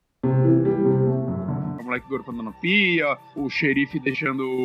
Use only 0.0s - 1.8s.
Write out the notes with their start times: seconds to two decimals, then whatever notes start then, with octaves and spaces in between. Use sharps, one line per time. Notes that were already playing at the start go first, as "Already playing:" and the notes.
0.23 C3
0.44 E3
0.65 G3
0.85 C3
1.06 A3
1.28 F#2
1.48 D3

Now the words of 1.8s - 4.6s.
O moleque gordo andando na pia, o xerife deixando